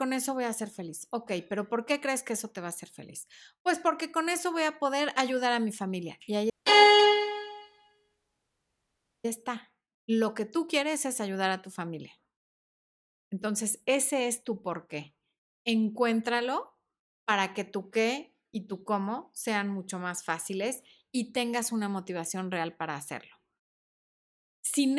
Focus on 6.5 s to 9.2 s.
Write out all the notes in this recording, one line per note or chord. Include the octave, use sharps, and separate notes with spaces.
G#4